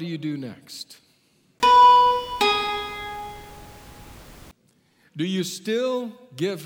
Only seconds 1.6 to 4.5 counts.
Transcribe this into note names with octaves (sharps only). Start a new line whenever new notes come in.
B4
G#4